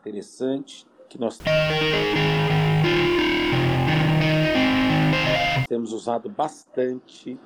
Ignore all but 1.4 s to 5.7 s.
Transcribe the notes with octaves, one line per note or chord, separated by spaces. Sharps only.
D#3 D#5
A#4
D#4
G#4
D#3 G#4
D#3
D#4 F4
D#4
C3
D#3
D#4
C4
D#3
C5
C3 D#5
F5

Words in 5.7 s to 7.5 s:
temos usado bastante.